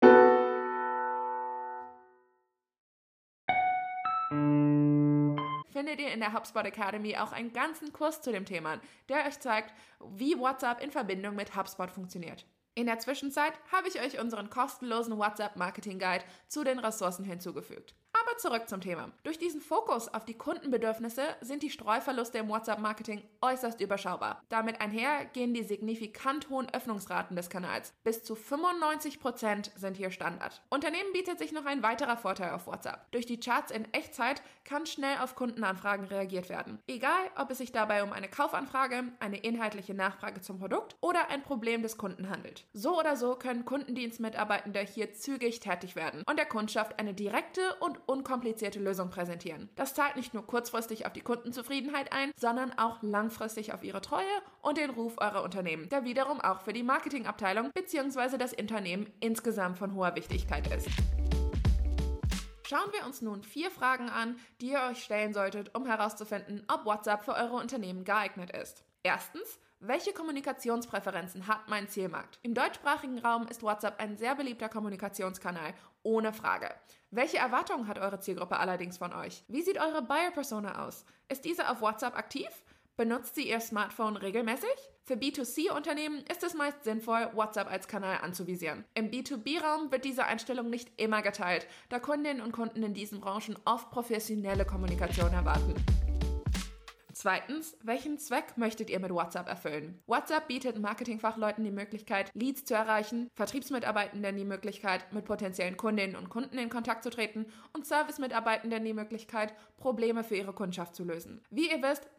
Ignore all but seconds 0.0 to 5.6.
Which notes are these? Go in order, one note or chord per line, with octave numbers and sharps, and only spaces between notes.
B3 F#4 A4 B4
F#5
E6
D3
C6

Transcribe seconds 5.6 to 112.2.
findet ihr in der HubSpot Academy auch einen ganzen Kurs zu dem Thema, der euch zeigt, wie WhatsApp in Verbindung mit HubSpot funktioniert. In der Zwischenzeit habe ich euch unseren kostenlosen WhatsApp Marketing Guide zu den Ressourcen hinzugefügt. Aber zurück zum Thema. Durch diesen Fokus auf die Kundenbedürfnisse sind die Streuverluste im WhatsApp-Marketing äußerst überschaubar. Damit einher gehen die signifikant hohen Öffnungsraten des Kanals. Bis zu 95% sind hier Standard. Unternehmen bietet sich noch ein weiterer Vorteil auf WhatsApp. Durch die Charts in Echtzeit kann schnell auf Kundenanfragen reagiert werden. Egal, ob es sich dabei um eine Kaufanfrage, eine inhaltliche Nachfrage zum Produkt oder ein Problem des Kunden handelt. So oder so können Kundendienstmitarbeitende hier zügig tätig werden und der Kundschaft eine direkte und unkomplizierte Lösung präsentieren. Das zahlt nicht nur kurzfristig auf die Kundenzufriedenheit ein, sondern auch langfristig auf ihre Treue und den Ruf eurer Unternehmen, der wiederum auch für die Marketingabteilung bzw. das Unternehmen insgesamt von hoher Wichtigkeit ist. Schauen wir uns nun vier Fragen an, die ihr euch stellen solltet, um herauszufinden, ob WhatsApp für eure Unternehmen geeignet ist. Erstens, welche Kommunikationspräferenzen hat mein Zielmarkt? Im deutschsprachigen Raum ist WhatsApp ein sehr beliebter Kommunikationskanal, ohne Frage. Welche Erwartungen hat eure Zielgruppe allerdings von euch? Wie sieht eure Buyer-Persona aus? Ist diese auf WhatsApp aktiv? Benutzt sie ihr Smartphone regelmäßig? Für B2C-Unternehmen ist es meist sinnvoll, WhatsApp als Kanal anzuvisieren. Im B2B-Raum wird diese Einstellung nicht immer geteilt, da Kundinnen und Kunden in diesen Branchen oft professionelle Kommunikation erwarten. Zweitens, welchen Zweck möchtet ihr mit WhatsApp erfüllen? WhatsApp bietet Marketingfachleuten die Möglichkeit, Leads zu erreichen, Vertriebsmitarbeitenden die Möglichkeit, mit potenziellen Kundinnen und Kunden in Kontakt zu treten und Servicemitarbeitenden die Möglichkeit, Probleme für ihre Kundschaft zu lösen. Wie ihr wisst,